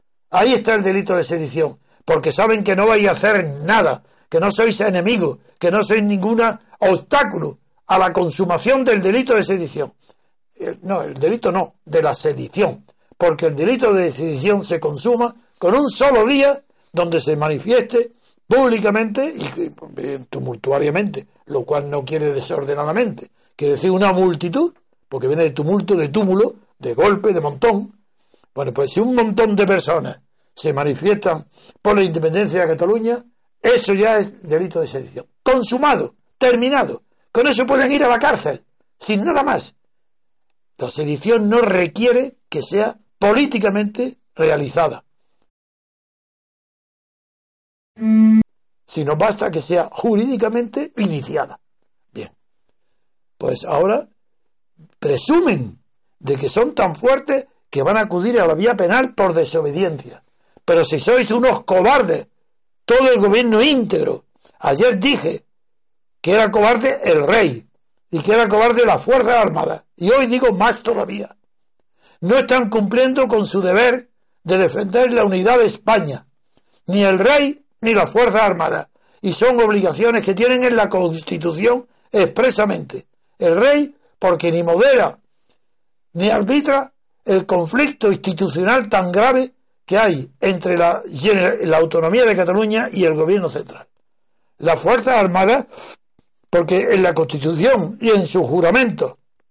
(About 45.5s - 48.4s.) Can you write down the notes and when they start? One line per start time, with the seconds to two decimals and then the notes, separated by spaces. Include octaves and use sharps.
48.00 A3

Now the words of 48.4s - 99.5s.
sino basta que sea jurídicamente iniciada. Bien. Pues ahora presumen de que son tan fuertes que van a acudir a la vía penal por desobediencia. Pero si sois unos cobardes, todo el gobierno íntegro. Ayer dije que era cobarde el rey y que era cobarde la Fuerza Armada. Y hoy digo más todavía. no están cumpliendo con su deber de defender la unidad de España, ni el rey ni las Fuerzas Armadas, y son obligaciones que tienen en la Constitución expresamente. El rey, porque ni modera ni arbitra el conflicto institucional tan grave que hay entre la, autonomía de Cataluña y el gobierno central. Las Fuerzas Armadas, porque en la Constitución y en su juramento,